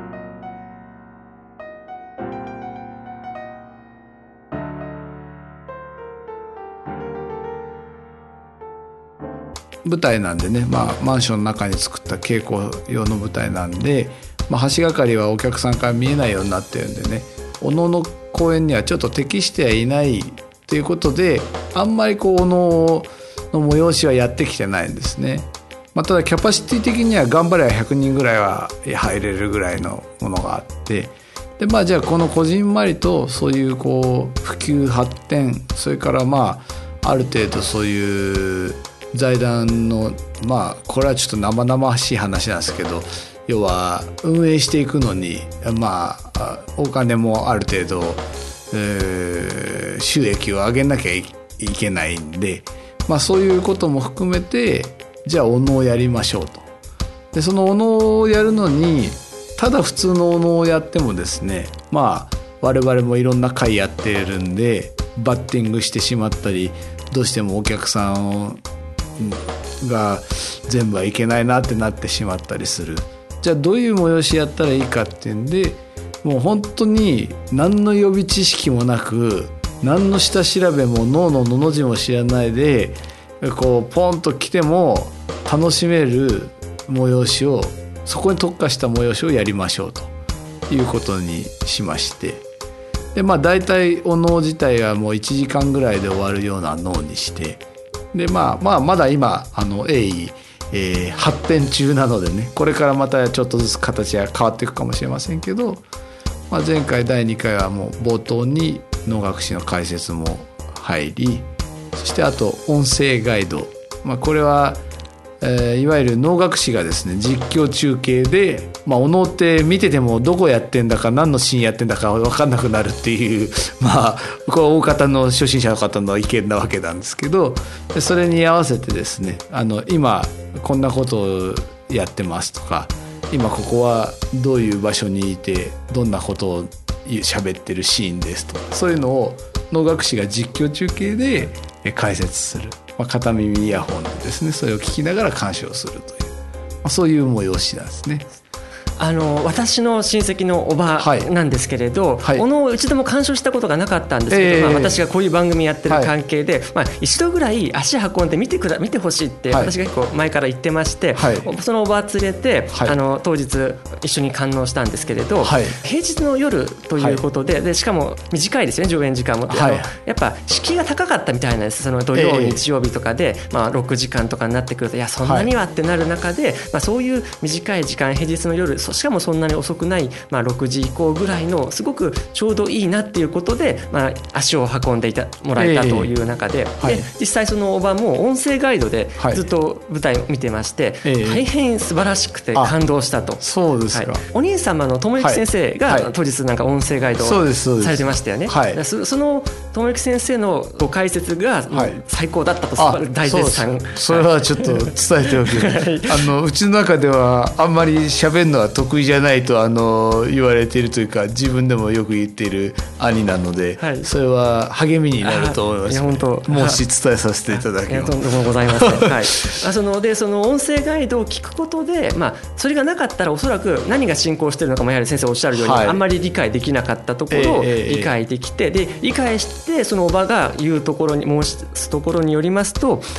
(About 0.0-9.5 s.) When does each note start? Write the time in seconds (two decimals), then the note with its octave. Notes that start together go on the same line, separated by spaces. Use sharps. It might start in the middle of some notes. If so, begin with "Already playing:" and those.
Already playing: C2 A#2 F#3
0.13 D#5
0.43 F#5
1.60 D#5
1.88 F#5
2.18 C2 A#2 G3 C4 F#5
2.32 G5
2.47 G5
2.62 F#5
2.76 G5
3.06 F#5
3.24 F#5
3.35 D#5
4.52 D2 D3 F#3 A3 D#5
4.81 D#5
5.68 C5
5.98 A#4
6.28 A4
6.57 G4
6.86 D#2 D3 G3 A#3 G4
7.00 A#4
7.15 G4
7.30 A4
7.44 A#4
8.61 A4
9.19 D#2 D3 A3 C4